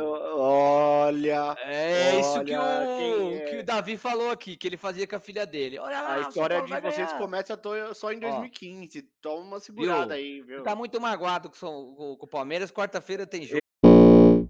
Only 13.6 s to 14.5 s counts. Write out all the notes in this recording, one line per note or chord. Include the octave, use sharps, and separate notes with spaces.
A#1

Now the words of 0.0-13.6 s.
Olha. É isso que o, é. que o Davi falou aqui, que ele fazia com a filha dele. Olha lá, A história de vocês ganhar. começa só em 2015. Toma uma segurada aí, viu? Tá muito magoado com, o Palmeiras. Quarta-feira tem jogo.